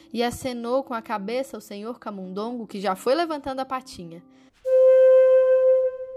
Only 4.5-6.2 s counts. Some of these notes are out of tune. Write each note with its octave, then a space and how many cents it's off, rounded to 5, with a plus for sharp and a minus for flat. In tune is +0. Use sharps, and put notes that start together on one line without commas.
C5 -15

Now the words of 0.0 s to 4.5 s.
e acenou com a cabeça o senhor camundongo que já foi levantando a patinha.